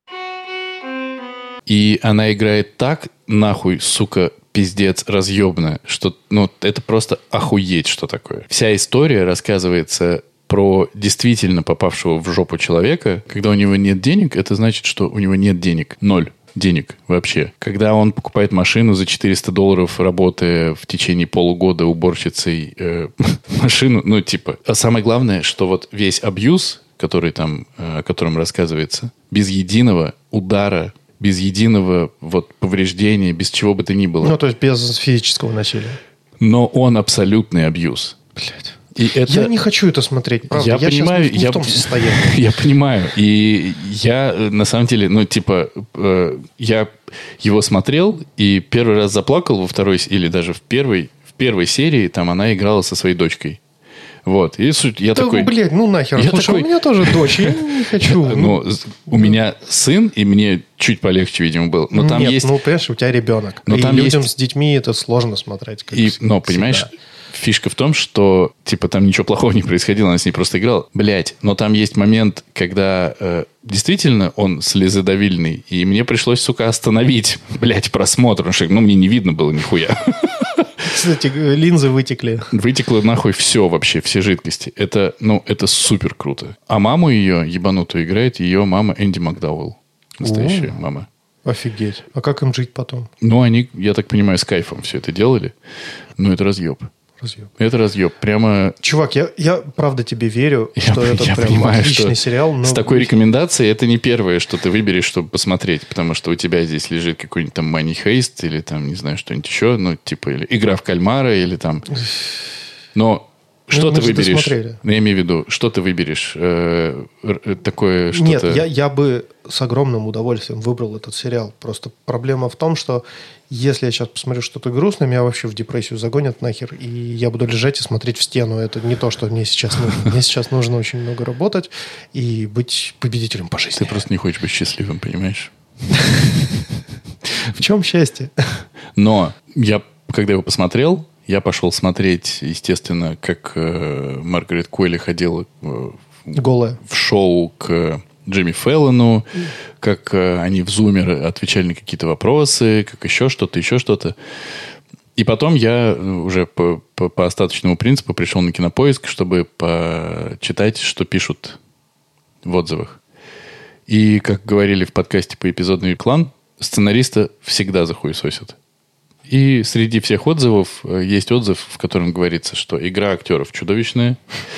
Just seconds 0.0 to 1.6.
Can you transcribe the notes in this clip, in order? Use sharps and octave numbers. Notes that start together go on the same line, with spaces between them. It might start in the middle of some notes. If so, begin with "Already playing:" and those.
F#4
F#4
C4
B3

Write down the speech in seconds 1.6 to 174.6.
И она играет так, нахуй, сука, пиздец, разъебно, что, ну, это просто охуеть, что такое. Вся история рассказывается про действительно попавшего в жопу человека. Когда у него нет денег, это значит, что у него нет денег. Ноль денег вообще. Когда он покупает машину за 400 долларов, работая в течение полугода уборщицей э, машину, ну, типа. А самое главное, что вот весь абьюз, который там, э, о котором рассказывается, без единого удара, без единого вот повреждения, без чего бы то ни было. Ну, то есть без физического насилия. Но он абсолютный абьюз. Блядь. И это... Я не хочу это смотреть, правда. Я, щас понимаю, не я, в том состоянии. я понимаю. И я, э, на самом деле, ну, типа, э, я его смотрел и первый раз заплакал во второй, с- или даже в первой, в первой серии, там она играла со своей дочкой. Вот. И суть, я Да, такой... блядь, ну нахер. Я Слушай, такой- у меня тоже дочь, я не хочу. Ну, у меня сын, и мне чуть полегче, видимо, было. Но там Нет, есть... ну, понимаешь, у тебя ребенок. Но и там людям есть- с детьми это сложно смотреть. как И, всегда. но, понимаешь, фишка в том, что, типа, там ничего плохого не происходило, она с ней просто играла. Блять, но там есть момент, когда э, действительно он слезодавильный, и мне пришлось, сука, остановить, блять, просмотр, потому что, ну, мне не видно было нихуя. Кстати, линзы вытекли. Вытекло нахуй все вообще, все жидкости. Это, ну, это супер круто. А маму ее, ебанутую, играет ее мама Энди Макдауэлл. Настоящая О. мама. Офигеть. А как им жить потом? Ну, они, я так понимаю, с кайфом все это делали. Ну, это разъеб. Разъеб. Это разъеб. Прямо Чувак, я, я правда тебе верю, Я, что это я прям понимаю, отличный что сериал. Но... с такой рекомендацией это не первое, что ты выберешь, чтобы посмотреть, потому что у тебя здесь лежит какой-нибудь там Money Heist или там, не знаю, что-нибудь еще, ну, типа, или игра в кальмара, или там... Но что мы ты выберешь? досмотрели. Ну, я имею в виду, что ты выберешь? Э, э, такое что-то... Нет, я, я бы с огромным удовольствием выбрал этот сериал. Просто проблема в том, что если я сейчас посмотрю что-то грустное, меня вообще в депрессию загонят нахер, и я буду лежать и смотреть в стену. Это не то, что мне сейчас нужно. Мне сейчас нужно очень много работать и быть победителем по жизни. Ты просто не хочешь быть счастливым, понимаешь? В чем счастье? Но я, когда его посмотрел, я пошел смотреть, естественно, как э, Маргарет Койли ходила э, Голая. в шоу к Джимми Феллону, как э, они в Зумер отвечали на какие-то вопросы, как еще что-то, еще что-то. И потом я э, уже по, по, по остаточному принципу пришел на кинопоиск, чтобы почитать, что пишут в отзывах. И, как говорили в подкасте по эпизодный клан, сценариста всегда захуесосят. И среди всех отзывов э, есть отзыв, в котором говорится, что игра актеров чудовищная,